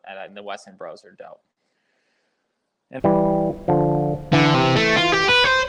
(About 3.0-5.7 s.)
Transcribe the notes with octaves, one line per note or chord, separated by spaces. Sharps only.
E3 G3
D3 F3
D3 E3
C3
A3
F4
G4
B4
C5